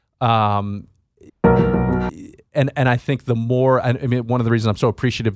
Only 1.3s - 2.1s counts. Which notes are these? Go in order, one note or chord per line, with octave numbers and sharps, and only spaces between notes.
B1 A#4
B1
B1
B2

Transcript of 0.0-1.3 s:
Um,